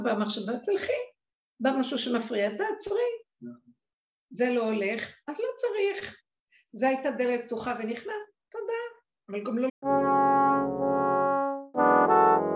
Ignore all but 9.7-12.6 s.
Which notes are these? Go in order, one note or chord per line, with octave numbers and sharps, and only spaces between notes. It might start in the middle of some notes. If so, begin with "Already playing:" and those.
D2 C#3 F#3 C#4
C#4
F#2 E3 G#3 B3 D4
F#4 A4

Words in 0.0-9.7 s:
באה מחשבה, תלכי, בא משהו שמפריע, תעצרי. זה לא הולך, אז לא צריך. זו הייתה דלת פתוחה ונכנס, תודה. אבל גם לא